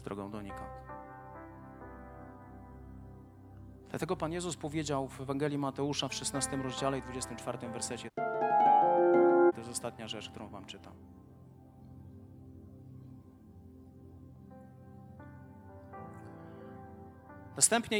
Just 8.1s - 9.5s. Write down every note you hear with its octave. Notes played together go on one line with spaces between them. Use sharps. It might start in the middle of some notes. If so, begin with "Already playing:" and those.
A3 F5
A3
G#5
A3
F#5
D4 G5
F3
F4
C#4 C6
F4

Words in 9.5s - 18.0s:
to jest ostatnia rzecz, którą Wam czytam. Następnie